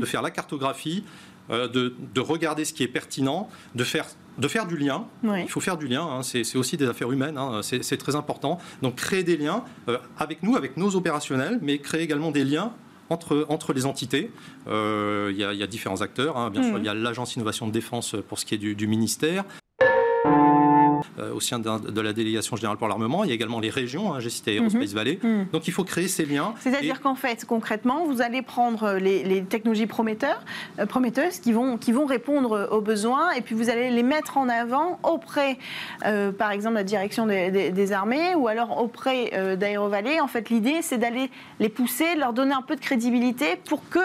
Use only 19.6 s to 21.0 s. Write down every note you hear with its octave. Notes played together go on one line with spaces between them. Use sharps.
A#4 C5
D3 E3 A5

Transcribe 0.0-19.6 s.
de faire la cartographie, de, de regarder ce qui est pertinent, de faire de faire du lien. Il faut faire du lien, hein. c'est aussi des affaires humaines, hein. c'est très important. Donc créer des liens euh, avec nous, avec nos opérationnels, mais créer également des liens entre, entre les entités. Euh, il y, a différents acteurs. Hein. Bien sûr, il y a l'Agence Innovation de Défense pour ce qui est du, ministère,